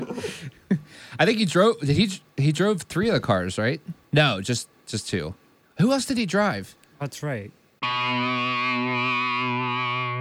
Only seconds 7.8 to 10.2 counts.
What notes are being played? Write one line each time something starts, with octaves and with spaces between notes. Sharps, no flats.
B2